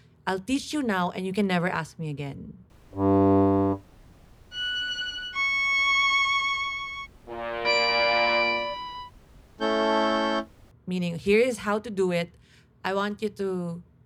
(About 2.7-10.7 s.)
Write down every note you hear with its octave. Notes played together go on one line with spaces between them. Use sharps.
G2
F#6
C#6
A#2
D5 B5 D7
A3 C#4 E4 A4 G6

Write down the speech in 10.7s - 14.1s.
Meaning, here is how to do it. I want you to